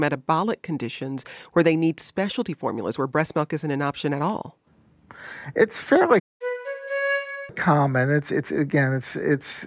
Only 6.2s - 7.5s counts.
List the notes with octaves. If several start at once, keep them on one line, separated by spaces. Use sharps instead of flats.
B4
C#5
C#5